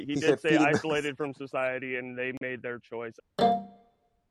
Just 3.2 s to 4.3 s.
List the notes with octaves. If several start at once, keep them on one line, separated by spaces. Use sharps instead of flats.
G3 A#3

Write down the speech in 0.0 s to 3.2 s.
He he did say them. isolated from society, and they made their choice.